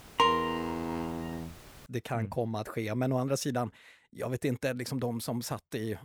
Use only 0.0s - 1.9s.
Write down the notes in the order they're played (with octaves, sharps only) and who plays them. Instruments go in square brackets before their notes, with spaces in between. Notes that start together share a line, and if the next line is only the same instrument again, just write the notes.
[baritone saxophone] E2 [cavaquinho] A#4 C6 [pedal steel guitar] A#5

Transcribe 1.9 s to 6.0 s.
det kan mm. komma att ske. Men å andra sidan, jag vet inte, liksom de som satt i